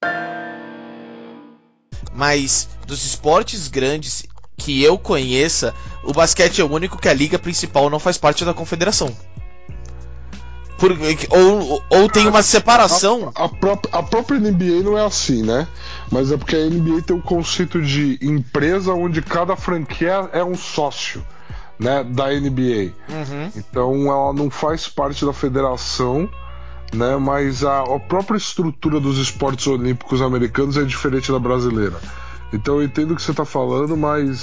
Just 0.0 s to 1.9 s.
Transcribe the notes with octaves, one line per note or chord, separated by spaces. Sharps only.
E3 A#3 D4 F5 G6 A6